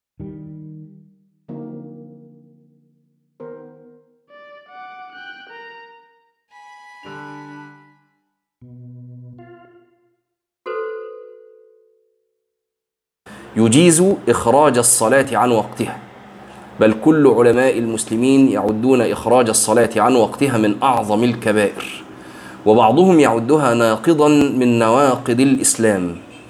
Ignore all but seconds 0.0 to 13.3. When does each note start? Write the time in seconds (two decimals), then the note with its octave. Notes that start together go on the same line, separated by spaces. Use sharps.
0.20 D#3 G3
1.48 D3 F3 F#3 A#3 C4 D#4
3.40 D#3 B3 A#4 C5
4.30 D5
4.69 F#5 D6
5.12 G5 F#6
5.49 A#4 A#5
6.51 G#5 B5
7.03 D3 G3 D4 F7
8.62 B2
9.39 F4
10.66 F#4 A4 B4 C5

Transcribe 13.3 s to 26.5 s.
يجيز إخراج الصلاة عن وقتها. بل كل علماء المسلمين يعدون إخراج الصلاة عن وقتها من أعظم الكبائر وبعضهم يعدها ناقضا من نواقض الإسلام.